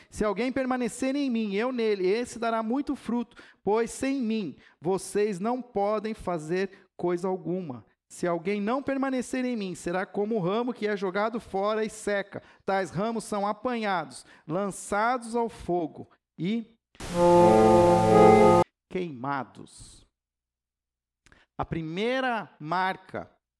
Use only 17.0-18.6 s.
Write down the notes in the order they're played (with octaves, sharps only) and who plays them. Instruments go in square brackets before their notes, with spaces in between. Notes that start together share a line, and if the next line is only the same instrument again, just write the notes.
[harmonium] F3
A2
F3
A2
A2
F3 G#4
F3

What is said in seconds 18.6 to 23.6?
queimados. A primeira marca